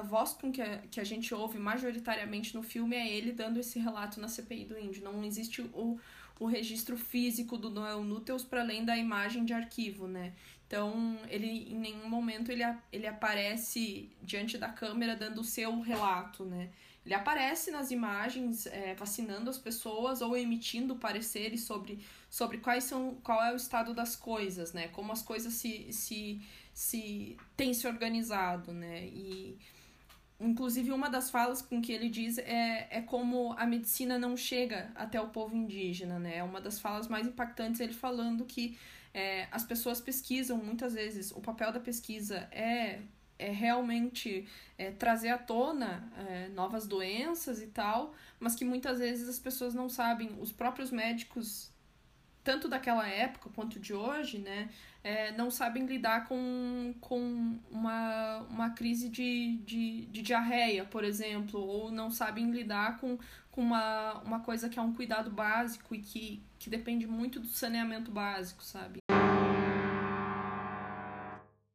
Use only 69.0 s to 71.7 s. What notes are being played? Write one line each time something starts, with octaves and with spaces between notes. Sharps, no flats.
D2 G#2 G3